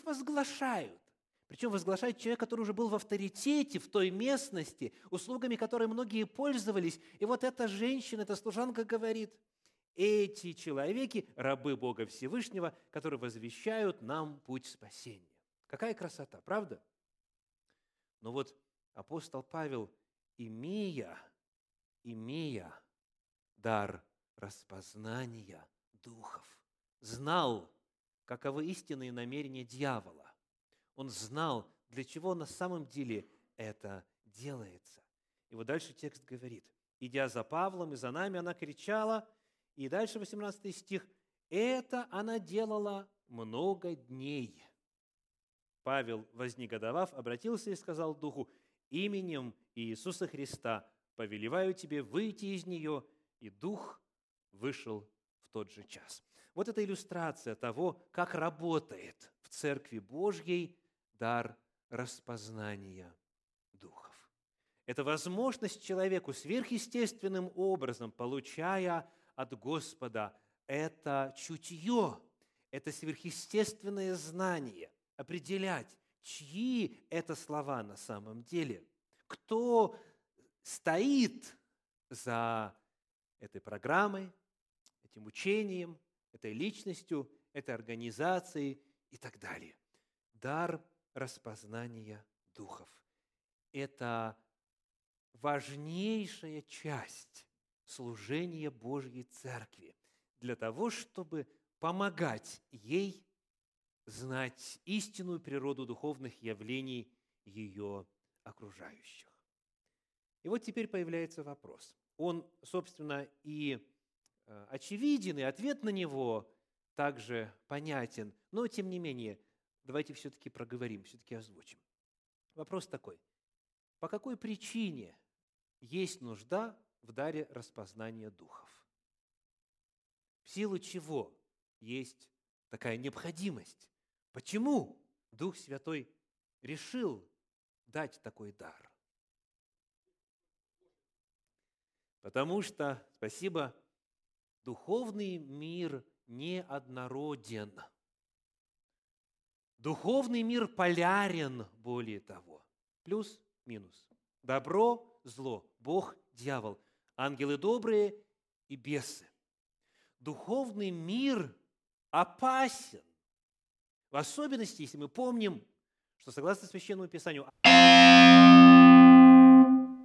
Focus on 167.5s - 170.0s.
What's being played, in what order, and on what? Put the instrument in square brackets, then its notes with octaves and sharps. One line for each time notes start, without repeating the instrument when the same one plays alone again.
[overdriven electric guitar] C4 F5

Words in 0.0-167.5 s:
возглашают. Причем возглашает человек, который уже был в авторитете в той местности, услугами которой многие пользовались. И вот эта женщина, эта служанка говорит, эти человеки– рабы Бога Всевышнего, которые возвещают нам путь спасения. Какая красота, правда? Но вот апостол Павел, имея, имея дар распознания духов, знал, каковы истинные намерения дьявола. Он знал, для чего на самом деле это делается. И вот дальше текст говорит, идя за Павлом и за нами, она кричала– и дальше 18 стих. «Это она делала много дней». Павел, вознегодовав, обратился и сказал Духу, «Именем Иисуса Христа повелеваю тебе выйти из нее». И Дух вышел в тот же час. Вот это иллюстрация того, как работает в Церкви Божьей дар распознания духов. Это возможность человеку сверхъестественным образом, получая от Господа– это чутье, это сверхъестественное знание, определять, чьи это слова на самом деле, кто стоит за этой программой, этим учением, этой личностью, этой организацией и так далее. Дар распознания духов– это важнейшая часть служение Божьей Церкви для того, чтобы помогать ей знать истинную природу духовных явлений ее окружающих. И вот теперь появляется вопрос. Он, собственно, и э, очевиден, и ответ на него также понятен, но, тем не менее, давайте все-таки проговорим, все-таки озвучим. Вопрос такой. По какой причине есть нужда в даре распознания духов. В силу чего есть такая необходимость? Почему Дух Святой решил дать такой дар? Потому что, спасибо, духовный мир неоднороден. Духовный мир полярен, более того. Плюс, минус. Добро, зло, Бог, дьявол, ангелы добрые и бесы. Духовный мир опасен. В особенности, если мы помним, что согласно Священному Писанию,